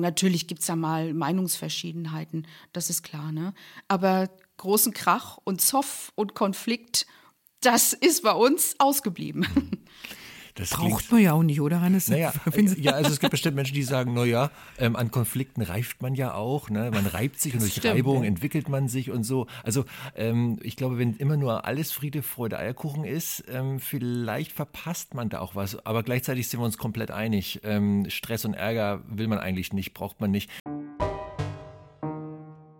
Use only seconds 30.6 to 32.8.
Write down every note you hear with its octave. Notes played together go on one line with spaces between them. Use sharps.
D3
G#1 F#2 G4 D#5 B5
G2 D3
D#3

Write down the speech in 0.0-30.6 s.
Natürlich gibt's da mal Meinungsverschiedenheiten, das ist klar, ne? Aber großen Krach und Zoff und Konflikt, das ist bei uns ausgeblieben. Das Braucht man ja auch nicht, oder Hannes? Naja, ja, also es gibt bestimmt Menschen, die sagen, na ja, ähm, an Konflikten reift man ja auch, ne? man reibt sich und durch Stimmt, Reibung entwickelt man sich und so. Also ähm, ich glaube, wenn immer nur alles Friede, Freude, Eierkuchen ist, ähm, vielleicht verpasst man da auch was. Aber gleichzeitig sind wir uns komplett einig. Ähm, Stress und Ärger will man eigentlich nicht, braucht man nicht.